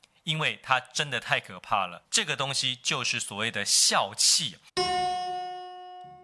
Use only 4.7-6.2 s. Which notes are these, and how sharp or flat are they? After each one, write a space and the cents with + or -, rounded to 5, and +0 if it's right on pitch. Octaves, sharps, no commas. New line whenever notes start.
F#4 -35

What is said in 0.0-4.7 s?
因为它真的太可怕了，这个东西就是所谓的笑气。